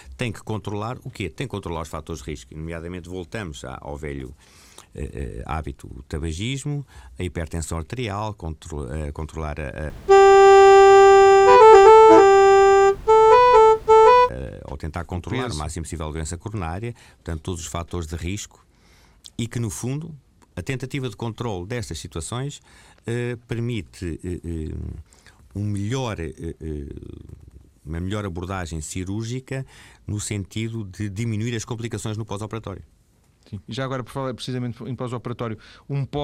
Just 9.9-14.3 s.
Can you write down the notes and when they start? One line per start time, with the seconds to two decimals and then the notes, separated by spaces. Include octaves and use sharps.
10.10 G4
11.47 B4
11.60 A4
11.73 G4
11.85 A4
12.10 E4
12.16 G4
13.08 A4
13.31 B4
13.53 A4
13.89 A4
14.06 B4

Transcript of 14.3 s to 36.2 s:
ou tentar controlar o, o máximo possível a doença coronária, portanto, todos os fatores de risco e que, no fundo, a tentativa de controle destas situações uh, permite uh, um melhor, uma melhor abordagem cirúrgica no sentido de diminuir as complicações no pós-operatório. Sim. E já agora, por falar precisamente em pós-operatório, um